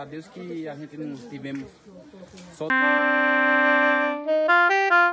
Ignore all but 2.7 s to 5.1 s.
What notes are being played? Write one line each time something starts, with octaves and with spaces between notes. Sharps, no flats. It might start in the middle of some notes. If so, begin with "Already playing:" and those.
Already playing: C4
D4
C4
D#4
F4
G4
F4